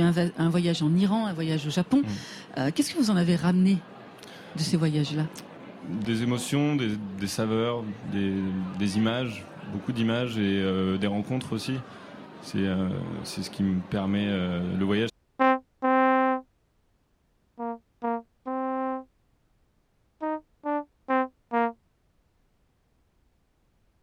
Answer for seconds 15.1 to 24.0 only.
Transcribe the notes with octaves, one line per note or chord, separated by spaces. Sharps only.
C4
C4
A#3
A#3
C4
D#4
D4
C4
A#3